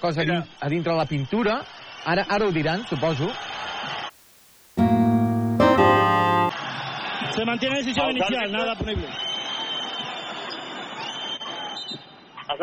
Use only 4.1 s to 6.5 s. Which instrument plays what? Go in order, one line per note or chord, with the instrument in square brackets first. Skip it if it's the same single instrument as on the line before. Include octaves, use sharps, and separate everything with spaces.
[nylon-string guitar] A2 A#3 F#4
[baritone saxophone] C4 [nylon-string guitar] D#4 E4 D5
[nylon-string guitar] G#2 D4 G4 [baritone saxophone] F3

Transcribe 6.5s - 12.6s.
Se mantiene decisión Els inicial, nada punible. Has